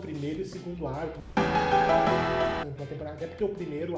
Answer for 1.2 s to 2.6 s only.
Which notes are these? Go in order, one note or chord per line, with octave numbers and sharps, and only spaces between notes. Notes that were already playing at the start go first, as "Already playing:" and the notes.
E2 C#3 E3 G4 G5
G#4 G#5
G4 G5
E4 E5
E2 B2 E4 E5
E4 E5